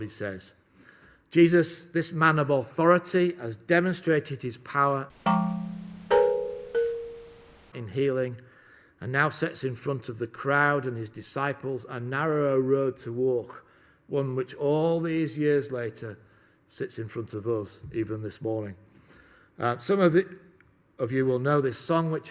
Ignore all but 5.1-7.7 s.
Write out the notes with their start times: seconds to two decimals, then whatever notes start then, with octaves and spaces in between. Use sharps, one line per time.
5.26 F3 G#3 G5 A#5 C#6 D6
6.11 G#4 A#4 B4 C#5 G#5 A#5
6.75 A#4